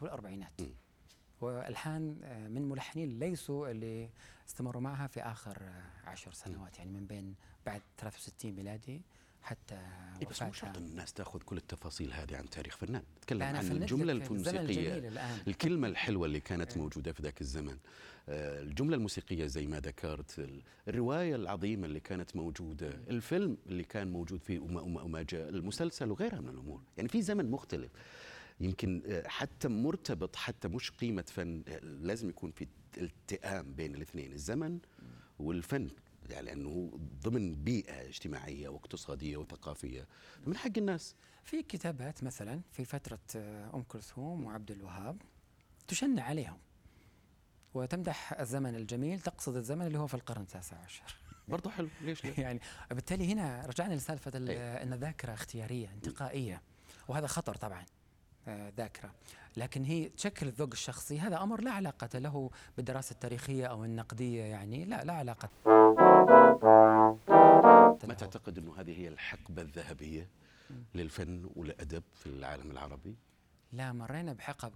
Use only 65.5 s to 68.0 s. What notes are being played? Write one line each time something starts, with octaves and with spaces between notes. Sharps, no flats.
A2
D2 D#3 F#3 C4 E4
E2 C3 A#3 E4 B4
A2
E2 D#3 E3 G3 D#4 G4
D3 F#3 A#3 B3 C#4 D#4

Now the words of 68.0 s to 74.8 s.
له. ما تعتقد أنه هذه هي الحقبة الذهبية للفن والأدب في العالم العربي؟ لا مرينا بحقب